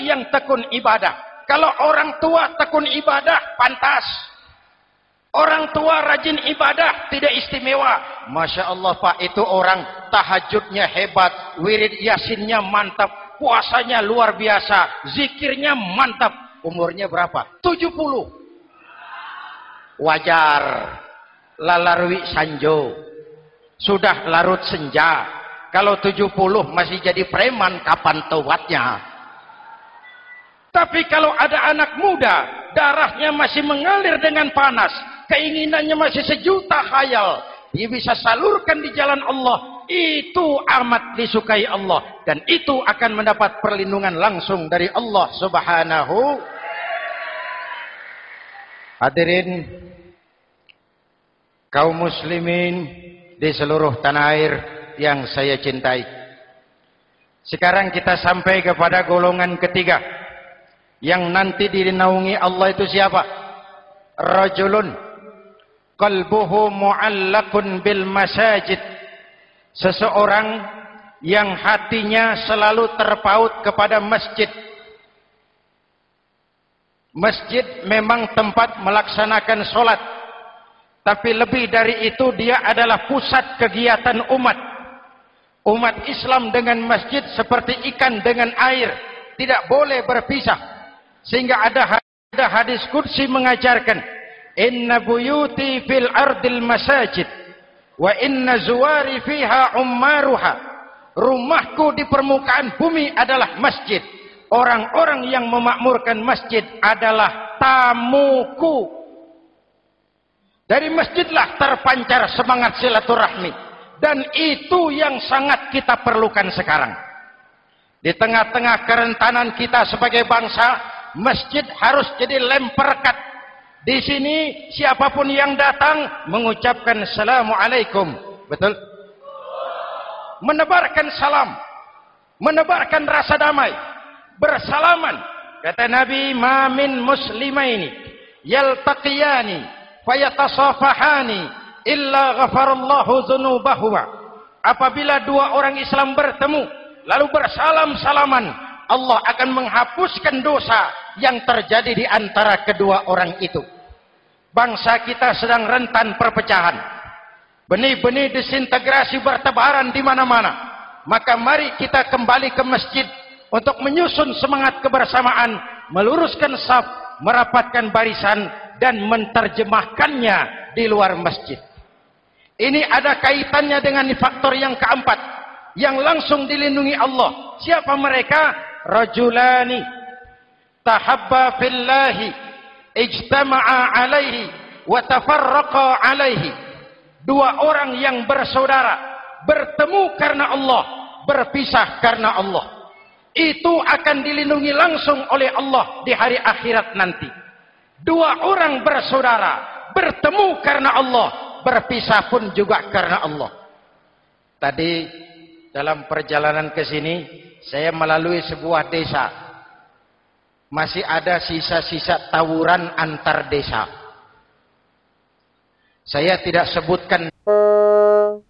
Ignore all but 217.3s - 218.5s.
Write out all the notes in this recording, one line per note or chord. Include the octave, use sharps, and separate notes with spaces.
G#3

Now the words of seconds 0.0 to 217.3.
yang tekun ibadah. Kalau orang tua tekun ibadah, pantas. Orang tua rajin ibadah tidak istimewa. Masya Allah Pak itu orang tahajudnya hebat. Wirid yasinnya mantap. Puasanya luar biasa. Zikirnya mantap. Umurnya berapa? 70. Wajar. Lalarwi Sanjo. Sudah larut senja. Kalau 70 masih jadi preman kapan tobatnya? Tapi kalau ada anak muda, darahnya masih mengalir dengan panas, keinginannya masih sejuta khayal dia bisa salurkan di jalan Allah itu amat disukai Allah dan itu akan mendapat perlindungan langsung dari Allah subhanahu hadirin kaum muslimin di seluruh tanah air yang saya cintai. Sekarang kita sampai kepada golongan ketiga. Yang nanti dinaungi Allah itu siapa? Rajulun. Qalbuhu mu'allakun bil masajid. Seseorang yang hatinya selalu terpaut kepada masjid. Masjid memang tempat melaksanakan solat tapi lebih dari itu dia adalah pusat kegiatan umat. Umat Islam dengan masjid seperti ikan dengan air tidak boleh berpisah. Sehingga ada hadis kursi mengajarkan inna buyuti fil ardil masajid wa inna zuwari fiha ummaruha. Rumahku di permukaan bumi adalah masjid. Orang-orang yang memakmurkan masjid adalah tamuku dari masjidlah terpancar semangat silaturahmi dan itu yang sangat kita perlukan sekarang di tengah-tengah kerentanan kita sebagai bangsa masjid harus jadi lem perekat di sini siapa pun yang datang mengucapkan assalamualaikum. Betul? Menebarkan salam. Menebarkan rasa damai. Bersalaman. Kata Nabi, "Ma min muslimaini yaltaqiyani fayatasafahani illa ghafarallahu dzunubahuma apabila dua orang Islam bertemu lalu bersalam-salaman Allah akan menghapuskan dosa yang terjadi di antara kedua orang itu. Bangsa kita sedang rentan perpecahan. Benih-benih disintegrasi bertebaran di mana-mana. Maka mari kita kembali ke masjid untuk menyusun semangat kebersamaan, meluruskan saf, merapatkan barisan dan menerjemahkannya di luar masjid. Ini ada kaitannya dengan faktor yang keempat yang langsung dilindungi Allah. Siapa mereka? Rajulani tahabba fillahi ijtama'a alaihi wa tafarraqa alaihi. Dua orang yang bersaudara bertemu karena Allah, berpisah karena Allah. Itu akan dilindungi langsung oleh Allah di hari akhirat nanti. Dua orang bersaudara, bertemu karena Allah, berpisah pun juga karena Allah. Tadi dalam perjalanan ke sini, saya melalui sebuah desa. Masih ada sisa-sisa tawuran antar desa. Saya tidak sebutkan